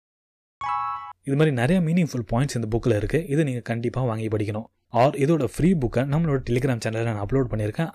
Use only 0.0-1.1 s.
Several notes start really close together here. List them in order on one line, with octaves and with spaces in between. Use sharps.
C#6 G#5 B5 E6